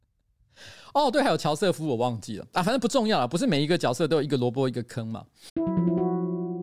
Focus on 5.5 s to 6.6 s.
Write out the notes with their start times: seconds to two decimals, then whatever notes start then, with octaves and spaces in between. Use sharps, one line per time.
5.57 E4
5.67 F#3
5.77 F3
5.87 E4
5.98 F#4